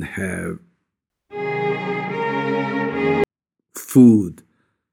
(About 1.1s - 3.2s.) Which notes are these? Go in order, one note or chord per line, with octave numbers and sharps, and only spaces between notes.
C3 D#3 F#3 G#4
C#3 G#3 C#4 A#4
F2 D#3 A#3 C#4 G#4